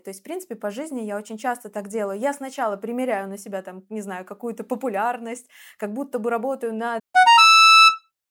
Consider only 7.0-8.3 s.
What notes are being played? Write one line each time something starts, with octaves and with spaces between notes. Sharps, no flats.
F#5
A#5
E6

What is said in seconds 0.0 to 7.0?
То есть, в принципе, по жизни я очень часто так делаю. Я сначала примеряю на себя, там, не знаю, какую-то популярность, как будто бы работаю на